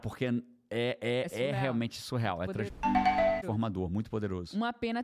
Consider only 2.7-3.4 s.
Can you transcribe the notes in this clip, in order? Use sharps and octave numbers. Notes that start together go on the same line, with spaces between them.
G3 B3 D4 A5
F#5
F#5
E5